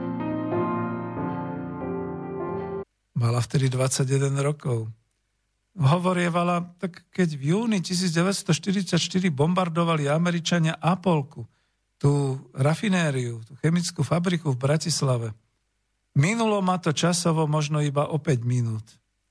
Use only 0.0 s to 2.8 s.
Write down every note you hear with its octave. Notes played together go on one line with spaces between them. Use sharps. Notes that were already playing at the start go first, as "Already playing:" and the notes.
Already playing: A#2 F3 C4
D#4
A#2 F3 F4
F2 D3 F3
F2 D3 F3 G4
G4
F4
A2 F3 G4
G4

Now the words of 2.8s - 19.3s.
Mala vtedy 21 rokov. Hovorievala, tak keď v júni 1944 bombardovali Američania Apolku, tú rafinériu, tú chemickú fabriku v Bratislave. Minulo ma to časovo možno iba o 5 minút.